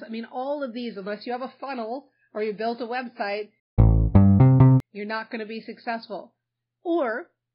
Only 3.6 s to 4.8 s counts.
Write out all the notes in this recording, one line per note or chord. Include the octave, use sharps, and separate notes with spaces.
A1
G2
C3
C3